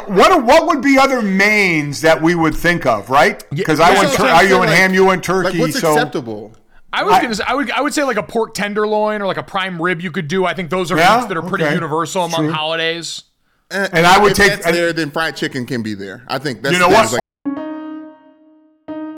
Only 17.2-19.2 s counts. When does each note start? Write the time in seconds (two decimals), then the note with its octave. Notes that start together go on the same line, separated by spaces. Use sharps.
17.45 C#4
17.57 D#4
18.88 D#4